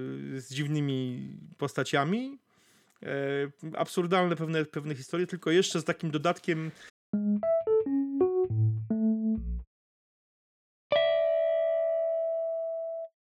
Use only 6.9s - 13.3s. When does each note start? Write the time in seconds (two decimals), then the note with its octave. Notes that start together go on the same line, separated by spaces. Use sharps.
7.13 G#3
7.43 E5
7.67 A4
7.86 C#4
8.21 F#4
8.50 A2
8.90 A3
9.38 A#1
10.92 D5 E5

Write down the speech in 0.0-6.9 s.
y, z dziwnymi postaciami. E, absurdalne pewne, pewne historie, tylko jeszcze z takim dodatkiem